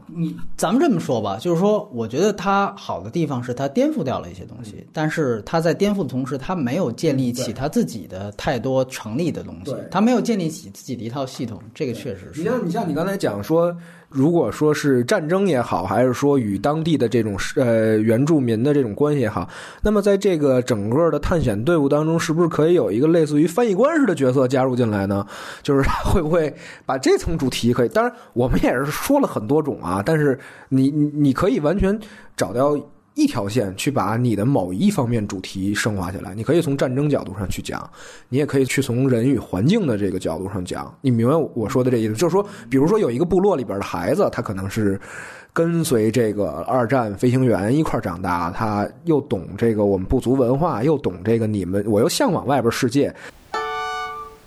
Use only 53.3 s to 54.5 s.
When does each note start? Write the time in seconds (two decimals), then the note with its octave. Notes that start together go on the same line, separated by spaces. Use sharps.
53.54 A4 F#5 D6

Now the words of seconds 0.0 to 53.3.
你咱们这么说吧，就是说，我觉得它好的地方是它颠覆掉了一些东西，但是它在颠覆的同时，它没有建立起它自己的太多成立的东西对，它没有建立起自己的一套系统，这个确实是。你像你像你刚才讲说，如果说是战争也好，还是说与当地的这种呃原住民的这种关系也好，那么在这个整个的探险队伍当中，是不是可以有一个类似于翻译官式的角色加入进来呢？就是会不会把这层主题可以？当然，我们也是说了很多种啊，但是你你你可以完全找到。一条线去把你的某一方面主题升华起来，你可以从战争角度上去讲，你也可以去从人与环境的这个角度上讲。你明白我说的这意思？就是说，比如说有一个部落里边的孩子，他可能是。跟随这个二战飞行员一块长大，他又懂这个我们部族文化，又懂这个你们，我又向往外边世界。